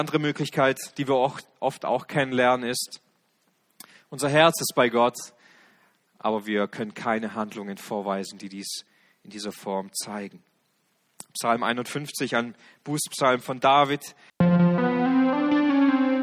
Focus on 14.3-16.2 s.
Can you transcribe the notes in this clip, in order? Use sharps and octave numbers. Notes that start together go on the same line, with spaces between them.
F3
F3
B3
C4
D4
D4
C#4
C4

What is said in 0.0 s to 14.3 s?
andere Möglichkeit, die wir oft auch kennenlernen, ist, unser Herz ist bei Gott, aber wir können keine Handlungen vorweisen, die dies in dieser Form zeigen. Psalm 51, ein Bußpsalm von David.